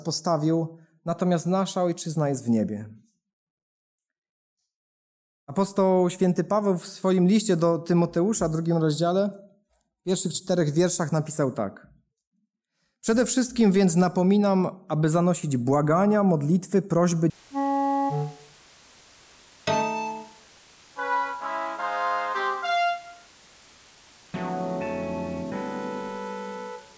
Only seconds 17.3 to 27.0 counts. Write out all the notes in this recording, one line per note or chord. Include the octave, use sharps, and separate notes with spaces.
C#4
D3
A3 D#4 A5
C#4 B4
G#3 C#4 E4
G#3 D#4 G#4 C5 F5
G#3 C4 G4
F5
D1 F3 F#3 A3 B3 F#4
F2 C#4 A5
G3 G#3 B3 A4 B4